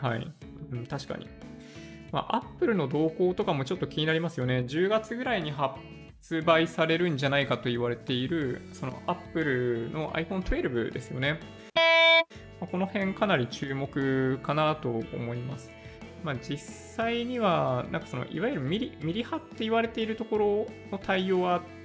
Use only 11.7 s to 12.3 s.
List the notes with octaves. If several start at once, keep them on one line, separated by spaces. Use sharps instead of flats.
E4